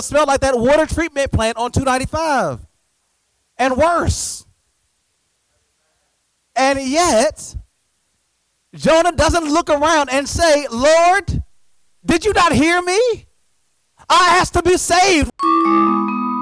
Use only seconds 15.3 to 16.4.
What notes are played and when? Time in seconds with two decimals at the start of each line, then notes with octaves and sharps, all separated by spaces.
15.39 C#6
15.43 E4 D6
15.61 D6
15.64 G#3 D#6
15.87 B3
16.08 B3